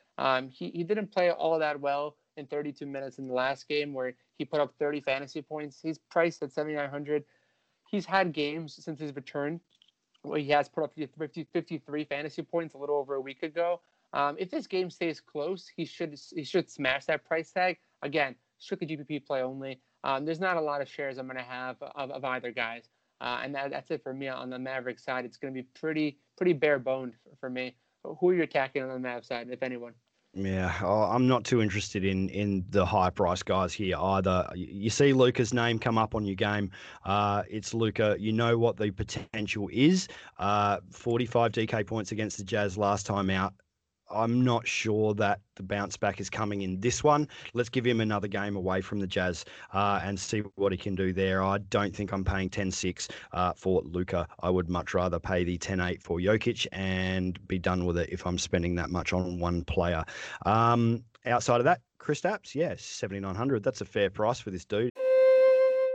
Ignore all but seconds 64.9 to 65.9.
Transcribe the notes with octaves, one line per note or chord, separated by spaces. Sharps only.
C5